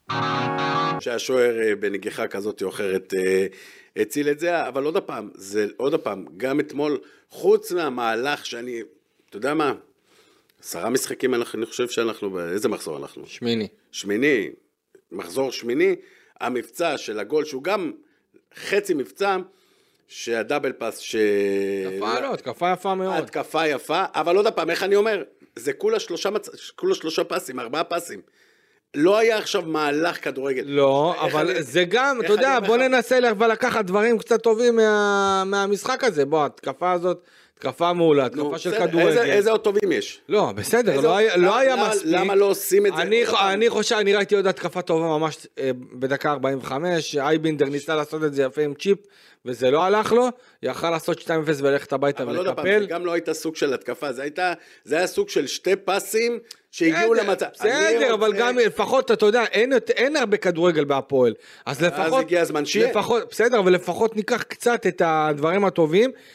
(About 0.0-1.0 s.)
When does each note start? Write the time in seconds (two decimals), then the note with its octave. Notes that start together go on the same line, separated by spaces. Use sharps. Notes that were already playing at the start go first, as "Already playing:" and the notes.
0.09 A#2 D#3 A#3 C#4 F#4
0.22 A#2
0.34 B2
0.58 C#3
0.75 E3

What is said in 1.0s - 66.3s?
שהשוער אה, בנגיחה כזאת או אחרת הציל את זה, אבל עוד פעם, זה עוד פעם, גם אתמול, חוץ מהמהלך שאני, אתה יודע מה, עשרה משחקים, אני חושב שאנחנו, באיזה מחזור אנחנו? שמיני. שמיני, מחזור שמיני, המבצע של הגול שהוא גם חצי מבצע, שהדאבל פאס, ש... התקפה לא, התקפה יפה מאוד. התקפה יפה, אבל עוד פעם, איך אני אומר, זה כולה שלושה, מצ... כולה שלושה פסים, ארבעה פסים. לא היה עכשיו מהלך כדורגל. לא, אבל אני- זה גם, אתה יודע, בוא? ננסה לך ולקחת דברים קצת טובים מה- מהמשחק הזה. בוא, התקפה הזאת, התקפה מעולה, התקפה של כדורגל. איזה, עוד טובים יש? לא, בסדר, לא היה- לא מספיק. למה לא עושים את זה? אני- חושב, אני ראיתי עוד התקפה טובה ממש אה, בדקה 45, אייבינדר ניסה לעשות את זה יפה עם צ'יפ, וזה לא הלך לו, יכל לעשות 2-0 וללכת הביתה אבל עוד פעם, ולקפל. זה גם לא הייתה סוג של התקפה, זה היה סוג של שתי פסים שהגיעו למצב. בסדר, אבל גם לפחות, אתה יודע, אין, הרבה כדורגל בהפועל. אז לפחות, הגיע הזמן שיהיה. בסדר, אבל לפחות ניקח קצת את הדברים הטובים.